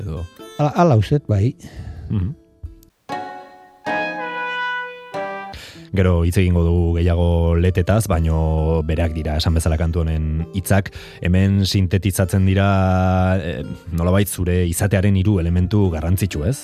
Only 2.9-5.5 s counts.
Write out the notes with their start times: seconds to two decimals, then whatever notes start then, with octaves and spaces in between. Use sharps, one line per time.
3.09 C#4 F#4
3.86 F3 B3 D#4 G#5
4.19 B4
5.14 G3 E4 G4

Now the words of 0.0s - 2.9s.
Edo... Ala, ala uzet, bai. Mm